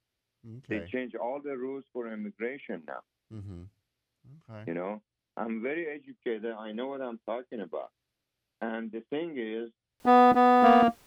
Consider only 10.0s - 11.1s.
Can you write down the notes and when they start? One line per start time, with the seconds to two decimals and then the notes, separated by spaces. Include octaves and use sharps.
10.06 B3
10.35 B3
10.63 A#3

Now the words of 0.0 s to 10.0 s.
Okay. They change all the rules for immigration now. Mm-hmm. Okay. You know, I'm very educated. I know what I'm talking about. And the thing is,